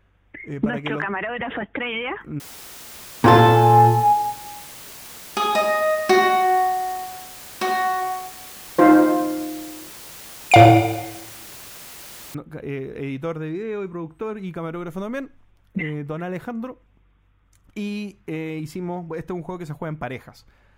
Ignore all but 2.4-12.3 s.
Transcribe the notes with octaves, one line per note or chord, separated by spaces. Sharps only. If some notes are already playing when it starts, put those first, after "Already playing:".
A#2 F4 A4
G#5
G#4
D#5
F#4
F#4
D#4 F4 C5
A2 F5 D7